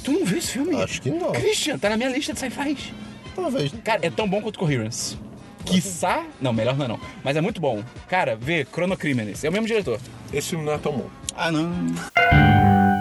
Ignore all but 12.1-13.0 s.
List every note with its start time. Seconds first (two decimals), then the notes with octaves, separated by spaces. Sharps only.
12.17 B4 F5
12.31 D2 G#2 D3 F#5 G5
12.56 G2